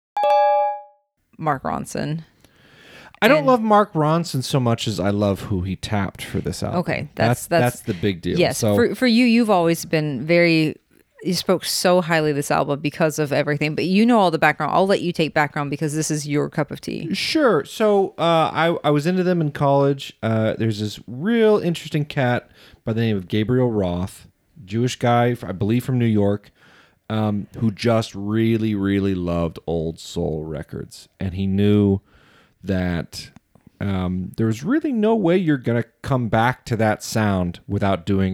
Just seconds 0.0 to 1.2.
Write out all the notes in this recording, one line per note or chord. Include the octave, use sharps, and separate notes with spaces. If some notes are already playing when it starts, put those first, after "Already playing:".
G#5
D5
G#5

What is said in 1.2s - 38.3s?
Mark Ronson. I don't And- love Mark Ronson so much as I love who he tapped for this album. Okay, that's that's- that's, the big deal. Yes. So for for you, you've always been very you spoke so highly this album because of everything, but you know all the background. I'll let you take background because this is your cup of tea. Sure. So uh, I I was into them in college. Uh, there's this real interesting cat by the name of Gabriel Roth, Jewish guy, I believe from New York, um, who just really really loved old soul records, and he knew that. Um, there was really no way you're gonna come back to that sound without doing